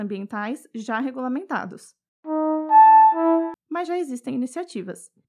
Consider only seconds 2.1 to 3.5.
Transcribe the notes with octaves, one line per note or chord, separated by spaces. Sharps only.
D#4
A5
E4